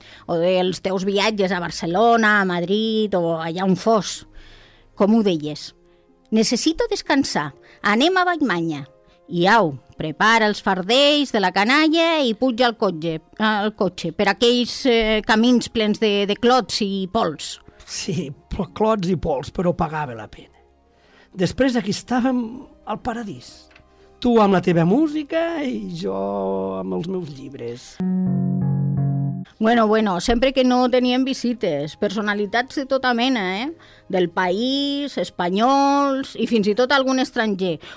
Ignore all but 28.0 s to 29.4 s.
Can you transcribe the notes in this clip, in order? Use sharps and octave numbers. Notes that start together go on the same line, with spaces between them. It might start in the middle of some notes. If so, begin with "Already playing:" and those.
Already playing: F#3
C#3
C#3
C#3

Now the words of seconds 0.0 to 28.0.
o dels teus viatges a Barcelona, a Madrid o allà on fos. Com ho deies? Necessito descansar, anem a Vallmanya. I au, prepara els fardells de la canalla i puja al cotxe, al cotxe per aquells eh, camins plens de, de clots i pols. Sí, clots i pols, però pagava la pena. Després aquí estàvem al paradís. Tu amb la teva música i jo amb els meus llibres.